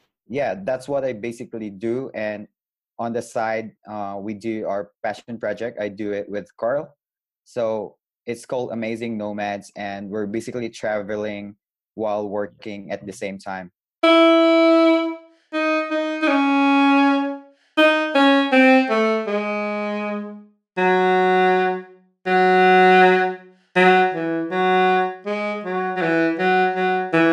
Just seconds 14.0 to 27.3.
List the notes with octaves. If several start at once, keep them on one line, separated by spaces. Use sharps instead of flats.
E4
D#4
D#4
D#4
C#4
D#4
C#4
C4
A3
G#3
F#3
F#3
F#3
E3
F#3
G#3
F#3
F#3
E3
F#3
F#3
E3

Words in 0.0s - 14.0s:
yeah, that's what I basically do, and on the side, uh, we do our passion project. I do it with Karl. So it's called Amazing Nomads, and we're basically traveling while working at the same time.